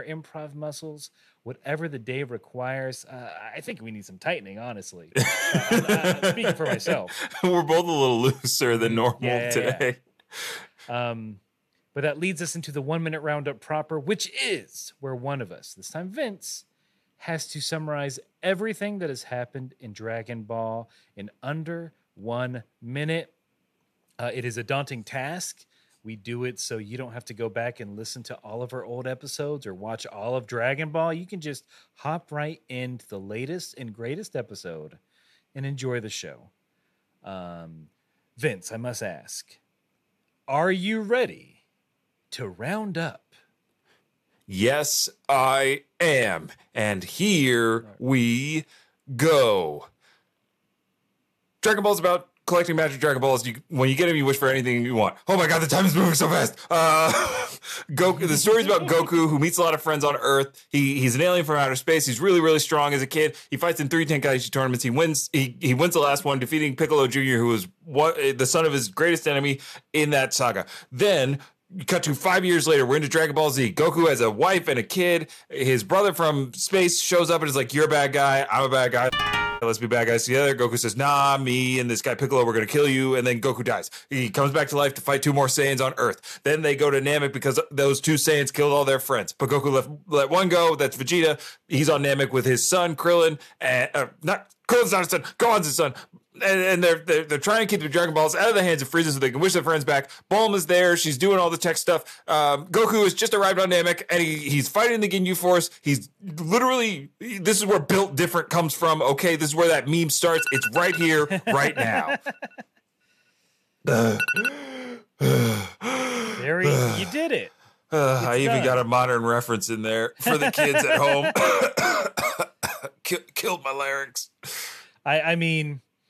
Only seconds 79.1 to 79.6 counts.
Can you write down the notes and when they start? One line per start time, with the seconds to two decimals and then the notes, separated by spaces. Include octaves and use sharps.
79.12 D5
79.19 G#4
79.26 B4
79.33 A#4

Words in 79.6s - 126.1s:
Let's be bad guys together. Goku says, Nah, me and this guy Piccolo, we're going to kill you. And then Goku dies. He comes back to life to fight two more Saiyans on Earth. Then they go to Namek because those two Saiyans killed all their friends. But Goku left, let one go. That's Vegeta. He's on Namek with his son, Krillin. And, uh, not Krillin's not his son. Gohan's his son. And, and they're, they're they're trying to keep the Dragon Balls out of the hands of Frieza so they can wish their friends back. Bulma's there. She's doing all the tech stuff. Um, Goku has just arrived on Namek and he, he's fighting the Ginyu Force. He's literally this is where built different comes from. Okay, this is where that meme starts. It's right here, right now. There he, you did it. Uh, I even done. got a modern reference in there for the kids at home. Ki- killed my larynx. I, I mean,